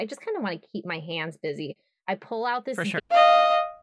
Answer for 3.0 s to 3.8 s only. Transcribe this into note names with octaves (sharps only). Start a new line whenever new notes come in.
D#5 F5